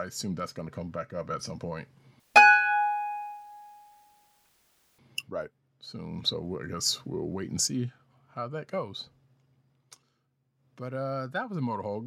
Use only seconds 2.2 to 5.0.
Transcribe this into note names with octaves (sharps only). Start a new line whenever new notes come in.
G#5 F#6